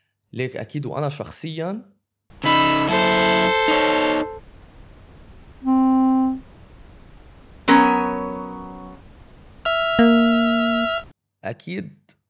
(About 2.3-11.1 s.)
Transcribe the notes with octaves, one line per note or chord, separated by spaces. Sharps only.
C#3 D#4 B5 E6
F#2 E4 A4 C5
D#4 C#5
C4
F#3 B3 C#4 A#4
E5 F6
A#3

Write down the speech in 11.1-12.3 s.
أكيد